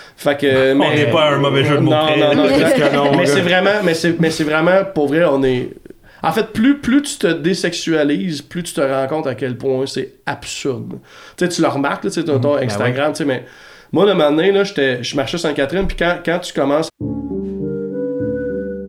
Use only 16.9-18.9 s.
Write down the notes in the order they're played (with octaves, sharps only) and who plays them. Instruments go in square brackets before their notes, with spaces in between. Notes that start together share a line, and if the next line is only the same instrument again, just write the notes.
[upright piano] D2 [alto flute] C#4
[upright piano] G3
[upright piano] D3 [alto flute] A#4
[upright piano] C#4 [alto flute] B4
[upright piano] D2
G3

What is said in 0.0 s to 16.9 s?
fait que On mais- n'est pas un mauvais jeu de mots non près. non non non, mais c'est vraiment mais c'est mais c'est vraiment pour vrai on est en fait, plus, plus tu te désexualises, plus tu te rends compte à quel point c'est absurde. Tu sais, tu le remarques, là, tu sais, ton, ton Instagram, tu sais, mais moi, le moment donné, là, j'étais- je marchais sur Sainte-Catherine, puis quand, quand tu commences